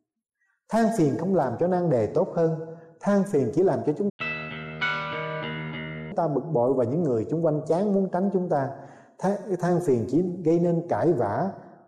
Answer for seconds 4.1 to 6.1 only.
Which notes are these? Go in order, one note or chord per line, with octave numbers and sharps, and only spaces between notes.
D#2 E5
D#2
G3 F#5
D#3
D#2
D#2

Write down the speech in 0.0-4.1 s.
Than phiền không làm cho năng đề tốt hơn, than phiền chỉ làm cho chúng